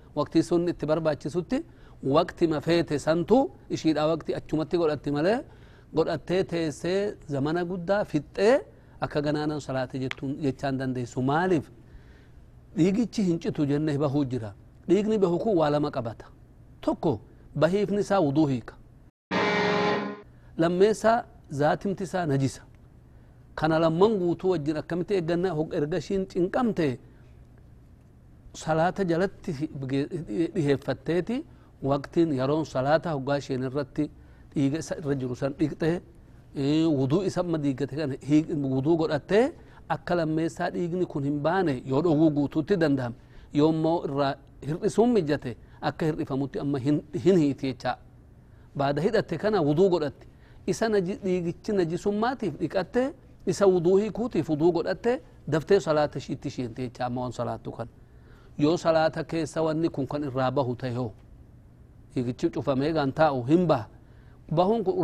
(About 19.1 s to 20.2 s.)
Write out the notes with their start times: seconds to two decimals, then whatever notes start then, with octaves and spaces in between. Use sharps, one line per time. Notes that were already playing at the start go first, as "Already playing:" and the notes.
19.32 F#2 G#3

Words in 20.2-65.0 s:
lammeessaa zaatimti isaa najisa كان لما نغوتو وجرا كمتي غنا هو ارغشين تنقمتي صلاه جلت دي فتتي وقت يرون صلاه هو غاشين رتي ايغ رجل سن ديقته اي وضوء سم ديقته كان هي وضوء غدت اكل ميسا ديغني كون همبانه يودو غوتو تي دندام يوم مو را هرسوم مجته اك هرفمتي اما هن هن هي تيتا بعد هيدت كان وضوء غدت اسنا ديغچ نجسوماتي ديقته isa wuduu hiikuutiif wuduu godhatte daftee salaata ishiitti isheente jecha amma waan salaattu kan yoo salaata keessa wanni kun kan irraa bahu ta'e hoo hiigichi cufamee gaan taa'u hin baha بهون